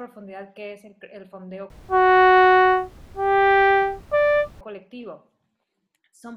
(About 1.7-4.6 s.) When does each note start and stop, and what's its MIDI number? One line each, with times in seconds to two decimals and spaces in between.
1.91 2.84 66
3.17 3.96 67
4.13 4.41 74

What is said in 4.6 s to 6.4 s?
colectivo. Son